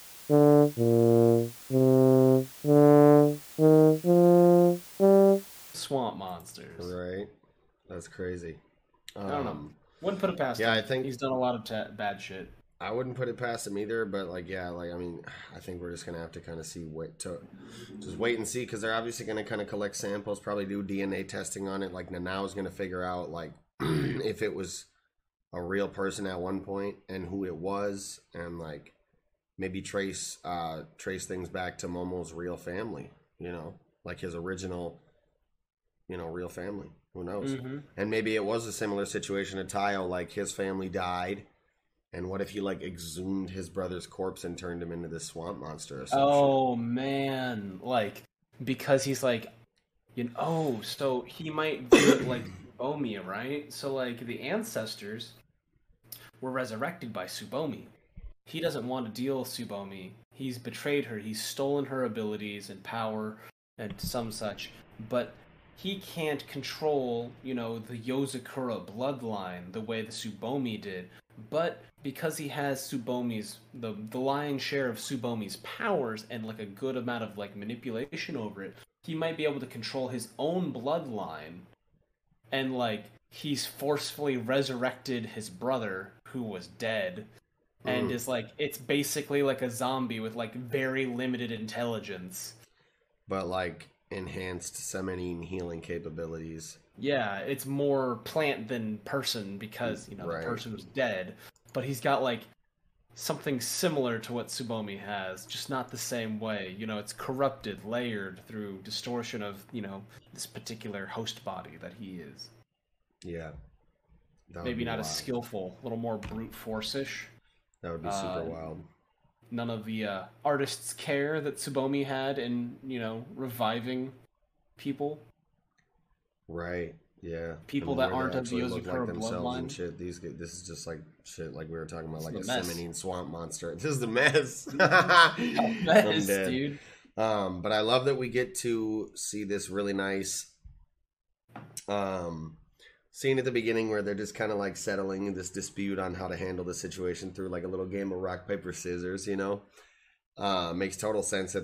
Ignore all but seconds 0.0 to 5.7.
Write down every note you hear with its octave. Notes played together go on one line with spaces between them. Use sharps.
D3
A#2
C3
D3
D#3
F3
G3